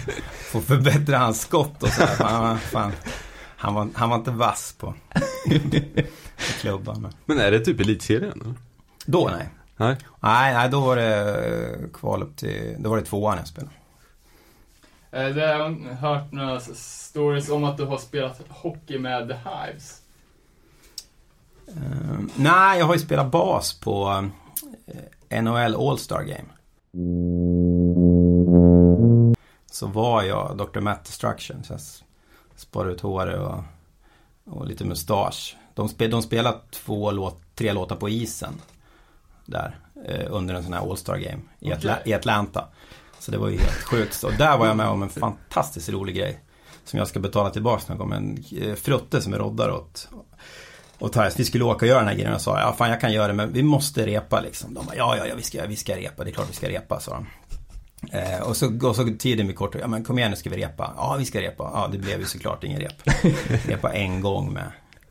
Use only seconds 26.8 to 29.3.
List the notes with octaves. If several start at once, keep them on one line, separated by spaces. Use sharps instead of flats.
F2
F2
F2
A#2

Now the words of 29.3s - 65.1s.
Så var jag Dr. Matt Destruction. Så jag sparade ut håret och, och lite mustasch. De, spel, de spelade två låt, tre låtar på isen. Där. Eh, under en sån här All-Star Game i, Okej. Atla, i Atlanta. Så det var ju helt sjukt. Och där var jag med om en fantastiskt rolig grej. Som jag ska betala tillbaka någon gång. En eh, frutte som är roddare åt, och Thais, vi skulle åka och göra den här grejen och sa, ja fan jag kan göra det men vi måste repa liksom. De bara, ja ja ja vi ska, vi ska repa, det är klart vi ska repa sa de. Eh, och, så, och så tiden blir kort, ja men kom igen nu ska vi repa. Ja vi ska repa, ja det blev ju såklart ingen rep. repa en gång med,